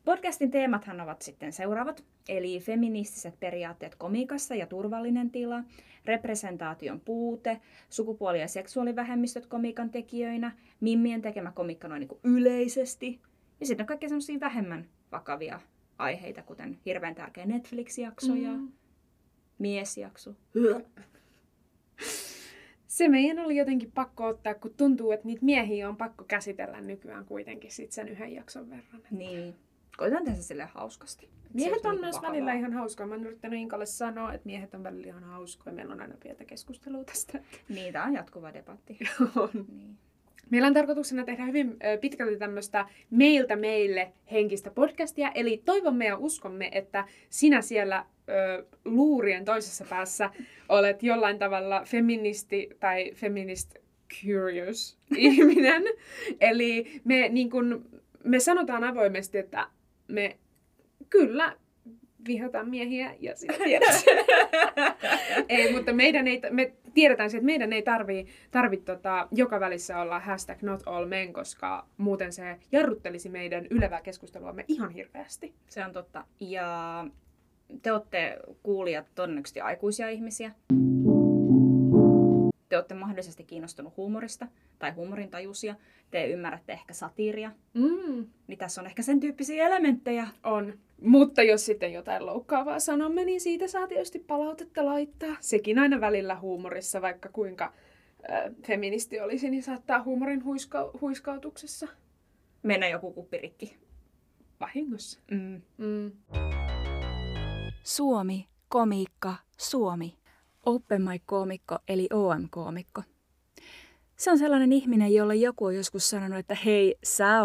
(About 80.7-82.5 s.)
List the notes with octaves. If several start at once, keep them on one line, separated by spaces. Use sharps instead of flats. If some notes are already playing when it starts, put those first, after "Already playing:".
Already playing: C3 F3 G#3 D4
F3 G#3 D4
C3
F3 G#3 D4